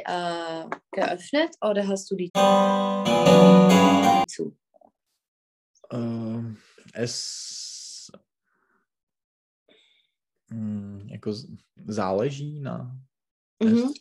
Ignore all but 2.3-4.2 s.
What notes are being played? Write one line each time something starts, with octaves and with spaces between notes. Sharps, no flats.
G3 B3 C5
A#2 E3 B3
E3 F#3 B3 C#4 D4
G2 C#4 E4 G#4 F5 F#5
A#3 F4 G5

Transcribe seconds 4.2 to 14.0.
zu? Ehm, es mm, jako záleží na... Mhm.